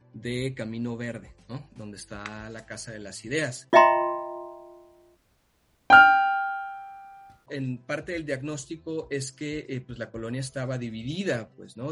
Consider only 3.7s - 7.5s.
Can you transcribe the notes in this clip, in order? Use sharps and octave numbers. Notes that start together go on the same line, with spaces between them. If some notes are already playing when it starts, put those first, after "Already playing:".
F4 D#5 E5 G5 A#5 C6
G5 F6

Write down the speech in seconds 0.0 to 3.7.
de Camino Verde, ¿no? donde está la Casa de las Ideas.